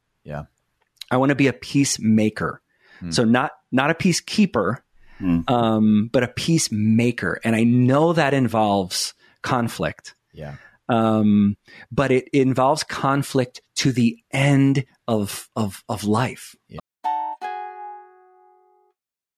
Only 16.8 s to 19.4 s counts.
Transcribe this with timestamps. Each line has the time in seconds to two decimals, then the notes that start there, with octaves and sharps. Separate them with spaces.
17.04 D#4 F#5 A5 A#5
17.41 F#4 G#4 G#5